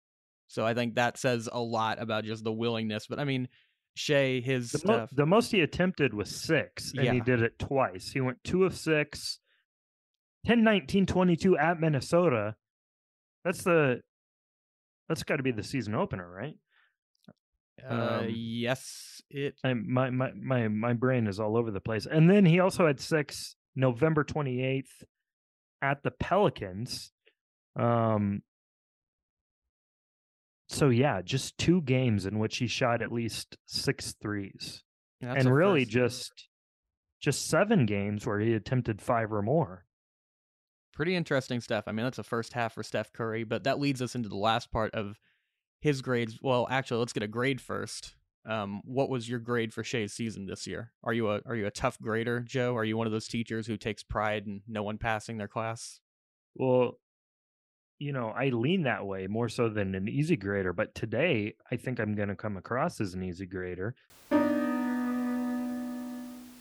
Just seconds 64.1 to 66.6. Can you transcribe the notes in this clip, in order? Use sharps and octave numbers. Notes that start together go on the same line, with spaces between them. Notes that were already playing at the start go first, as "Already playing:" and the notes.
B3 D4 D#4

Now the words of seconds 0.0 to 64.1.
So I think that says a lot about just the willingness. But I mean, Shai, his the, mo- the most he attempted was six, and yeah. he did it twice. He went two of six 10 19 22 at Minnesota. That's the that's got to be the season opener, right? Uh, um, yes, it. I, my my my my brain is all over the place. And then he also had six November twenty eighth at the Pelicans. Um. So yeah, just two games in which he shot at least six threes, and really just just seven games where he attempted five or more. Pretty interesting stuff. I mean, that's a first half for Steph Curry, but that leads us into the last part of his grades. Well, actually, let's get a grade first. Um, what was your grade for Shai's season this year? Are you a are you a tough grader, Joe? Are you one of those teachers who takes pride in no one passing their class? Well, you know, I lean that way more so than an easy grader. But today, I think I'm going to come across as an easy grader.